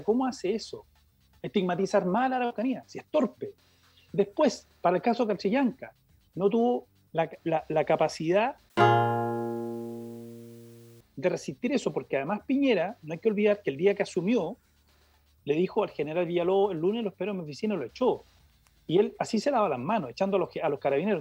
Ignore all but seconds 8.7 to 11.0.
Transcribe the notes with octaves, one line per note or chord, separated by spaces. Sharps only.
A#2 F4 G#4